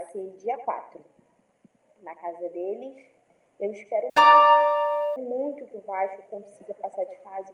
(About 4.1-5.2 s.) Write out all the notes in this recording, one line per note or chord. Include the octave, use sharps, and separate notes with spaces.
D5 A#5 D6